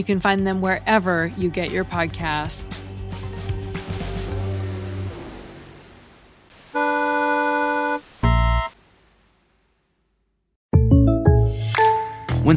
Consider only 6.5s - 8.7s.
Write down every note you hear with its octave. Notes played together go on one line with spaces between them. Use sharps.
D4 B4
A#1 E5 A#5 C6